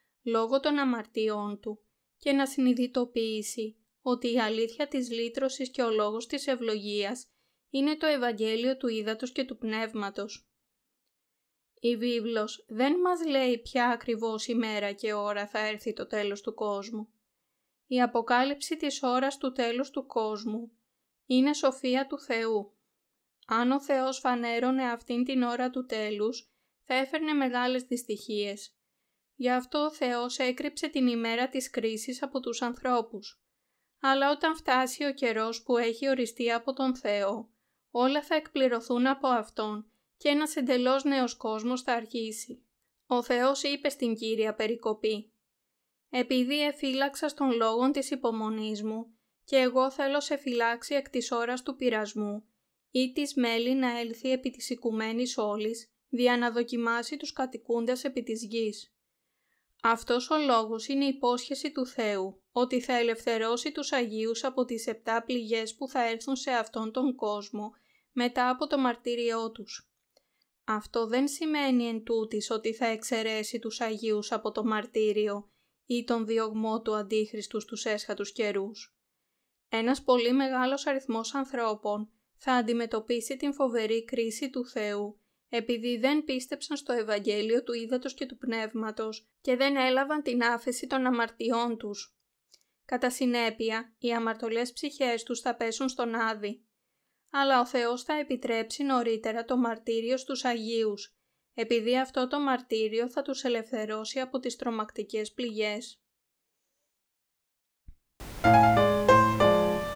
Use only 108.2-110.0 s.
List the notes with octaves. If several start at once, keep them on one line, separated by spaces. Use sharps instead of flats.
A2 F5
G#5
F5
G#3 D5
A2 C5
F3 G#3 D5